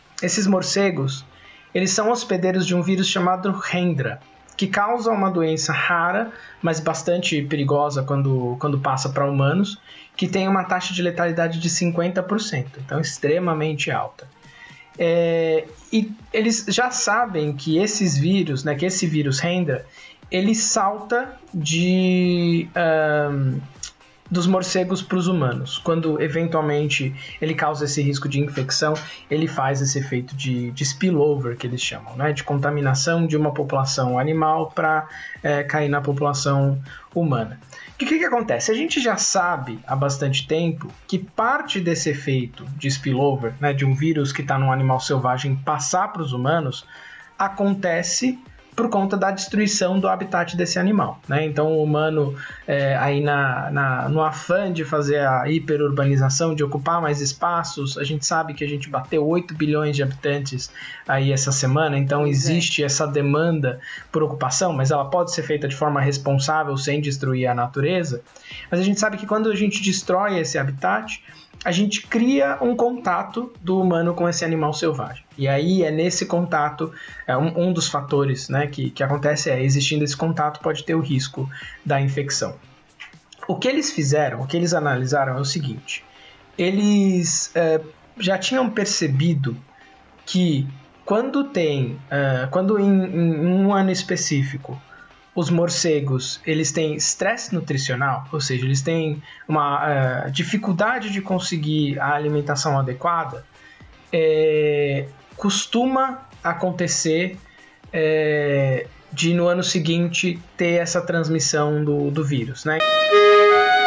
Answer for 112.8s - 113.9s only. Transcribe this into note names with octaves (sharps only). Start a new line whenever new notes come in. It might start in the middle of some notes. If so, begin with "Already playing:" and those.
Already playing: D#5
G#4 D#5
F#5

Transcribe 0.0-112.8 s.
esses morcegos, eles são hospedeiros de um vírus chamado Hendra, que causa uma doença rara, mas bastante perigosa quando, quando passa para humanos, que tem uma taxa de letalidade de 50%, então extremamente alta. É, e eles já sabem que esses vírus, né, que esse vírus Hendra, ele salta de um, dos morcegos para os humanos. Quando eventualmente ele causa esse risco de infecção, ele faz esse efeito de, de spillover, que eles chamam, né? de contaminação de uma população animal para é, cair na população humana. O que, que acontece? A gente já sabe há bastante tempo que parte desse efeito de spillover, né, de um vírus que está num animal selvagem passar para os humanos, acontece por conta da destruição do habitat desse animal. Né? Então, o humano, é, aí na, na, no afã de fazer a hiperurbanização, de ocupar mais espaços, a gente sabe que a gente bateu 8 bilhões de habitantes aí essa semana, então existe é. essa demanda por ocupação, mas ela pode ser feita de forma responsável, sem destruir a natureza. Mas a gente sabe que quando a gente destrói esse habitat, a gente cria um contato do humano com esse animal selvagem. E aí é nesse contato, é um, um dos fatores né, que, que acontece é, existindo esse contato, pode ter o risco da infecção. O que eles fizeram, o que eles analisaram é o seguinte: eles é, já tinham percebido que quando tem, é, quando em, em um ano específico, os morcegos eles têm estresse nutricional, ou seja, eles têm uma uh, dificuldade de conseguir a alimentação adequada, é, costuma acontecer é, de no ano seguinte ter essa transmissão do, do vírus, né?